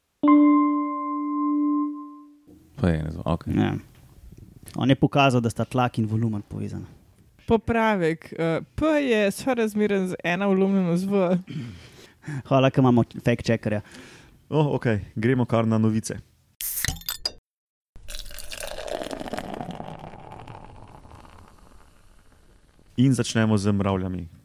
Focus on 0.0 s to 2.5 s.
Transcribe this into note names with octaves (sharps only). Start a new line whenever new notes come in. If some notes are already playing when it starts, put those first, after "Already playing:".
D4 C6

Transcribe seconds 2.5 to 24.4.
Pa je, ne znam. Okay. Ja. On je pokazal, da sta tlak in volumen povezana. Popravek. Uh, P je sorazmeren z ena vlomljenost v. Hvala, ker imamo fact checkerja. Oh, okay, gremo kar na novice. In začnemo z mravljami,